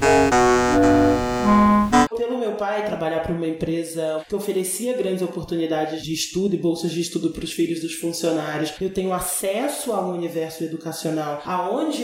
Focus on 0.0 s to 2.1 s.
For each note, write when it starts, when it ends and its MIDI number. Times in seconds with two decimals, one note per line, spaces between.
0.02 0.25 42
0.02 0.29 49
0.32 0.76 47
0.32 0.55 66
0.65 1.13 43
0.82 1.81 47
1.40 1.86 56
1.92 2.04 50
1.92 2.01 59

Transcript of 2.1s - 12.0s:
Pelo meu pai trabalhar para uma empresa que oferecia grandes oportunidades de estudo e bolsas de estudo para os filhos dos funcionários, eu tenho acesso a um universo educacional aonde